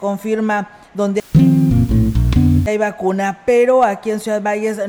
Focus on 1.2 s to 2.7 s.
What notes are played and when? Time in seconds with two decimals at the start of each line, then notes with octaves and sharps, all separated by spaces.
1.35 D#3 F3 B3 C4
1.71 F#1 A#2 A#3
1.89 A#1 A2
2.15 A#1
2.36 F2 D3 B3